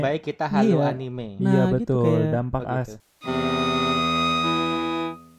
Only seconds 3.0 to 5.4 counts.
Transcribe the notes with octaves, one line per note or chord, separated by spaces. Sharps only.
E2 C3 D#6
E3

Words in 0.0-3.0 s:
baik kita halu Iya. anime Nah, iya gitu betul. kayak- dampak Oh, as, gitu.